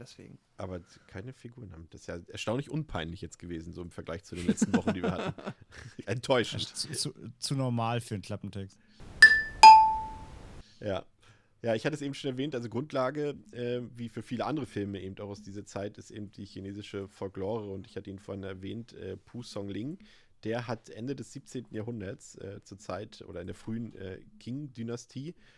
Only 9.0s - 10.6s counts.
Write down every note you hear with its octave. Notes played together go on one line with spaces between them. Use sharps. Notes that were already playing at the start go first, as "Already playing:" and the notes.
A6
A5